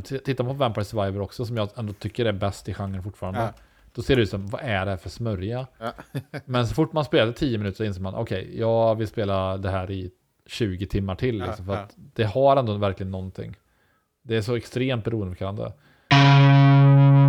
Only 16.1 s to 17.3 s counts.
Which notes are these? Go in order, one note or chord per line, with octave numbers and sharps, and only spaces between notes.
C#3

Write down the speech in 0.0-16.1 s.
T- Titta på Vampire Survivor också, som jag ändå tycker är bäst i genren fortfarande. Ja. Då ser det ut som, vad är det här för smörja? Ja. Men så fort man spelade 10 minuter så inser man, okej, jag vill spela det här i 20 timmar till. Ja, Liksom, för ja. att det har ändå verkligen någonting. Det är så extremt beroendeförkallande.